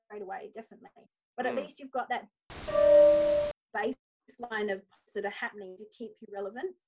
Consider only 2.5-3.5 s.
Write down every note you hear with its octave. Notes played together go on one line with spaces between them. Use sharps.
D#4 D5